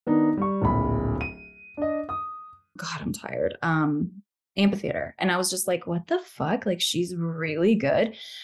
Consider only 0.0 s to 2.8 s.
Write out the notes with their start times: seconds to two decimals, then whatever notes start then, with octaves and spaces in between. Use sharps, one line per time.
0.07 D#3 B3 D4 D#4
0.37 G3 C#6
0.62 D1 A#1 B5
1.21 D#7
1.77 D4 D#5
2.09 D#6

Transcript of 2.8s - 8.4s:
God, I'm tired. Um, amphitheater. And I was just like, what the fuck? Like she's really good.